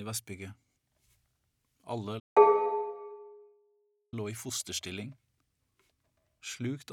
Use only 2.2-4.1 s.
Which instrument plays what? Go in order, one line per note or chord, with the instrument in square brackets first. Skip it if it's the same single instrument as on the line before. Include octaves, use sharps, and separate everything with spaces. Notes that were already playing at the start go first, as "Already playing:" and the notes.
[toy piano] G#4 F5 A5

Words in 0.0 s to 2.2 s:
Vestbygget. Alle